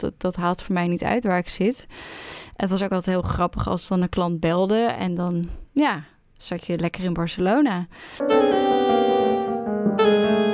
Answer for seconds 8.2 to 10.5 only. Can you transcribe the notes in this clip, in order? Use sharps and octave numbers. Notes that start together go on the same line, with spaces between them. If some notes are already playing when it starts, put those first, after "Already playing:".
Already playing: B3 C#4 D4
C4 A4
G#4
C4 G4
B3
A#3
B3
A3
A#3
A#3
G#3
G3
A4
G#3 G#4
A3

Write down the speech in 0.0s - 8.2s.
Dat, dat haalt voor mij niet uit waar ik zit. Het was ook altijd heel grappig als dan een klant belde en dan, ja, zat je lekker in Barcelona.